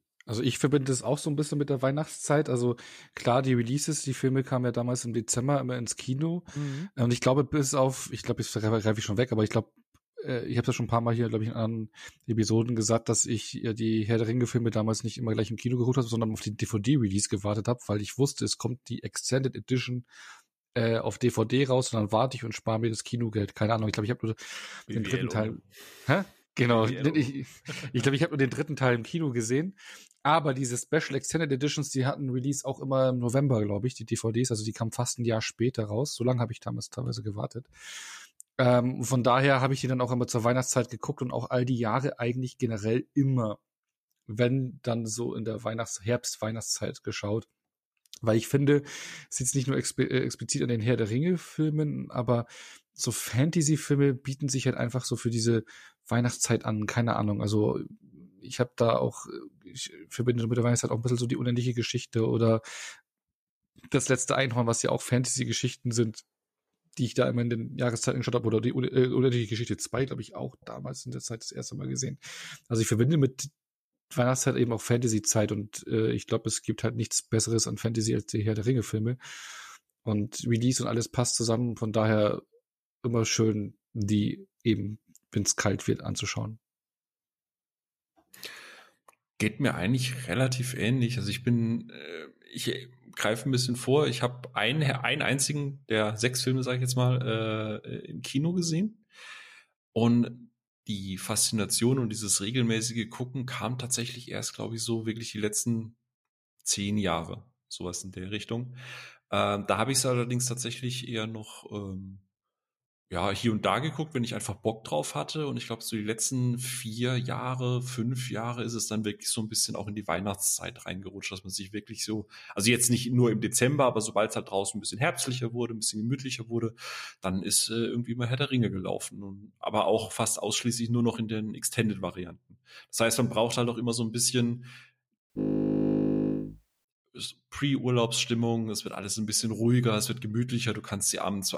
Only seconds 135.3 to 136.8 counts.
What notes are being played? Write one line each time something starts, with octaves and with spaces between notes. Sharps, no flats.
G#1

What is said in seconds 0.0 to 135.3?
also ich verbinde es auch so ein bisschen mit der Weihnachtszeit. Also klar, die Releases, die Filme kamen ja damals im Dezember immer ins Kino. mhm. Und ich glaube, bis auf, ich glaube, jetzt greife ich schon weg, aber ich glaube, äh, ich habe ja schon ein paar Mal hier, glaube ich, in anderen Episoden gesagt, dass ich ja die Herr der Ringe-Filme damals nicht immer gleich im Kino geguckt habe, sondern auf die DVD-Release gewartet habe, weil ich wusste, es kommt die Extended Edition äh, auf DVD raus und dann warte ich und spare mir das Kinogeld. Keine Ahnung, ich glaube, ich habe nur den dritten Teil. Hä? Genau, ich ich, glaube, ich habe nur den dritten Teil im Kino gesehen. Aber diese Special Extended Editions, die hatten Release auch immer im November, glaube ich, die DVDs. Also die kamen fast ein Jahr später raus. So lange habe ich damals teilweise gewartet. Ähm, von daher habe ich die dann auch immer zur Weihnachtszeit geguckt und auch all die Jahre eigentlich generell immer, wenn dann so in der Weihnachts-, Herbst-Weihnachtszeit geschaut. Weil ich finde, es ist nicht nur exp äh, explizit an den Herr der Ringe-Filmen, aber so Fantasy-Filme bieten sich halt einfach so für diese Weihnachtszeit an, keine Ahnung. Also ich habe da auch, ich verbinde mit der Weihnachtszeit auch ein bisschen so die unendliche Geschichte oder das letzte Einhorn, was ja auch Fantasy-Geschichten sind die ich da immer in den Jahreszeiten geschaut habe, oder die äh, die Geschichte 2, glaube ich, auch damals in der Zeit das erste Mal gesehen. Also ich verbinde mit Weihnachtszeit eben auch Fantasy-Zeit und äh, ich glaube, es gibt halt nichts Besseres an Fantasy als die Herr der Ringe-Filme. Und Release und alles passt zusammen, von daher immer schön, die eben, wenn es kalt wird, anzuschauen. Geht mir eigentlich relativ ähnlich. Also ich bin, äh, ich greife ein bisschen vor. Ich habe einen, einen einzigen der sechs Filme, sage ich jetzt mal, äh, im Kino gesehen. Und die Faszination und dieses regelmäßige Gucken kam tatsächlich erst, glaube ich, so wirklich die letzten zehn Jahre, sowas in der Richtung. Ähm, da habe ich es allerdings tatsächlich eher noch ähm, ja, hier und da geguckt, wenn ich einfach Bock drauf hatte. Und ich glaube, so die letzten vier Jahre, fünf Jahre ist es dann wirklich so ein bisschen auch in die Weihnachtszeit reingerutscht, dass man sich wirklich so, also jetzt nicht nur im Dezember, aber sobald es halt draußen ein bisschen herbstlicher wurde, ein bisschen gemütlicher wurde, dann ist äh, irgendwie mal Herr der Ringe gelaufen. Und, aber auch fast ausschließlich nur noch in den Extended-Varianten. Das heißt, man braucht halt auch immer so ein bisschen